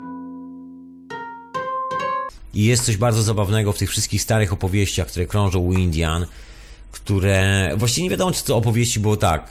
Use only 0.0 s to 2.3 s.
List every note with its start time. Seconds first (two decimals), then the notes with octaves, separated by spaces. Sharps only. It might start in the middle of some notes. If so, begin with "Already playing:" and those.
Already playing: F2 B4
1.10 A#4
1.54 C5
1.91 C5
1.99 C#5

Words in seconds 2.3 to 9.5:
I jest coś bardzo zabawnego w tych wszystkich starych opowieściach, które krążą u Indian, które właściwie nie wiadomo, czy to opowieści było tak.